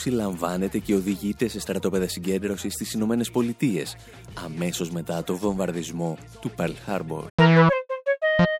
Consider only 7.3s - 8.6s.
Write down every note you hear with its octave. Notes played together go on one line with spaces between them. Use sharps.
E3 A#4
B4
C#5
C5
C5
C#5
D#5
F3